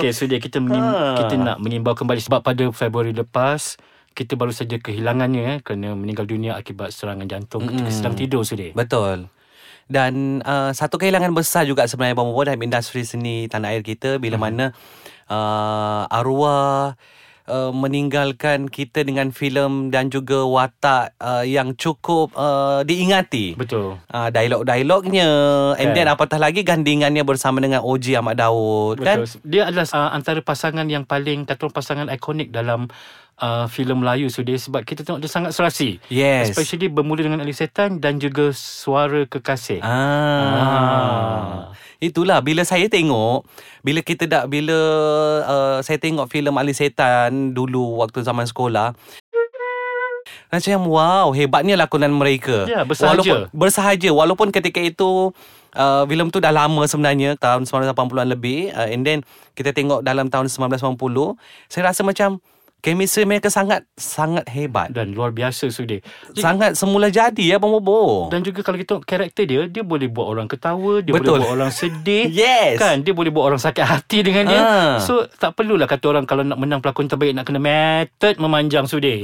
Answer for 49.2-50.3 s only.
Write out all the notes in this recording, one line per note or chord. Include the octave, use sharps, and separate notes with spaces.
A#4
C5
B4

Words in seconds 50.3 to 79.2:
macam wow hebatnya lakonan mereka. Ya, bersahaja. Walaupun bersahaja walaupun ketika itu uh, filem tu dah lama sebenarnya tahun 1980-an lebih uh, and then kita tengok dalam tahun 1990 saya rasa macam chemistry mereka sangat sangat hebat. Dan luar biasa sudah. Sangat semula jadi ya Bang Bobo. Dan juga kalau kita tengok karakter dia, dia boleh buat orang ketawa, dia Betul. boleh buat orang sedih. Yes. Kan? Dia boleh buat orang sakit hati dengan dia. Ah. So, tak perlulah kata orang kalau nak menang pelakon terbaik nak kena method memanjang sudah.